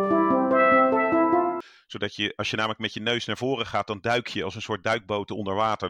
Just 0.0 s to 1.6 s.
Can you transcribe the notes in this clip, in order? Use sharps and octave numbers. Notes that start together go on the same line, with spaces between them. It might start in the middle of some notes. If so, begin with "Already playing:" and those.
Already playing: G3 D5
E4
C4
C5 E5
C4
A4 E5
E4
F4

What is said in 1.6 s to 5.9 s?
Zodat je, als je namelijk met je neus naar voren gaat, dan duik je als een soort duikboot onder water.